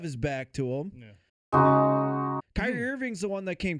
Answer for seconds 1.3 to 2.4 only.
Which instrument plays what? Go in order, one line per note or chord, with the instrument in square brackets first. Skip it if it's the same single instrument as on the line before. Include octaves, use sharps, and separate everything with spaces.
[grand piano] C#3 [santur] G#3 D#4 F#4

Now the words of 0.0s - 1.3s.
his back to him. Yeah.